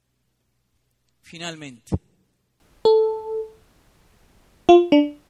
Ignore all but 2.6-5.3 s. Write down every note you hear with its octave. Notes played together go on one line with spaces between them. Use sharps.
A4
F4
D4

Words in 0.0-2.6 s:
Finalmente,